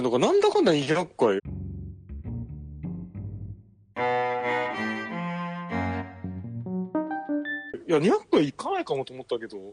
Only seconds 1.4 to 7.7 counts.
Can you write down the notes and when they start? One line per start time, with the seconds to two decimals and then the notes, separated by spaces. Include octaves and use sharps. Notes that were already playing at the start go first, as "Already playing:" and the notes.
1.45 C#2 F#2
2.09 C#2
2.24 B1 E2 A#2 A#3
2.49 D2
2.83 G1 F3 C4
3.15 A1 G2
3.96 B2
4.41 B2 D#4
4.72 A2 G4
5.08 F3
5.68 F#2 A#3
6.24 F#2
6.44 A#2
6.66 F#3
6.95 D#4
7.11 G5
7.29 D4
7.45 A6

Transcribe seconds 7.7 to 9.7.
いや、200回いかないかもと思ったけど、